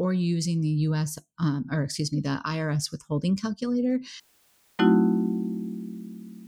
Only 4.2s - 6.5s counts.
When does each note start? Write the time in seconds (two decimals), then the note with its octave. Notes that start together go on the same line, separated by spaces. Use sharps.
4.79 F#3 A3 C4 D#4 E4 F#4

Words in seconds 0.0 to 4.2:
or using the US, um, or excuse me, the IRS withholding calculator